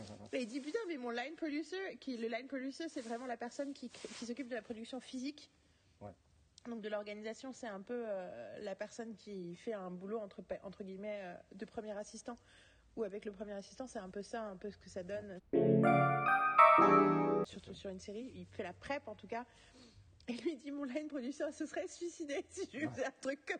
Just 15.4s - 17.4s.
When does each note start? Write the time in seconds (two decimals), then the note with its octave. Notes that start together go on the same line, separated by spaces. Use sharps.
15.53 C#3 F3 A3
15.83 D5 F5 F#5 D6
16.26 G5 D#6
16.58 D#5 E5 A#5 C#6 D6 E6
16.78 E3 G3 B3 D4 G#4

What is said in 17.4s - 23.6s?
surtout sur une série. Il fait la prep en tout cas. Et lui dit mon line producer se serait suicidé si je faisais un truc comme